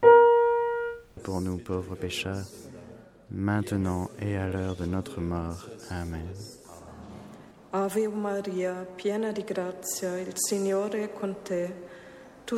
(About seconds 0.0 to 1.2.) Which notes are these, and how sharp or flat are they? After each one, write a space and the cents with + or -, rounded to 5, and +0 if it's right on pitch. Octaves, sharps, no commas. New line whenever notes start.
A#4 +20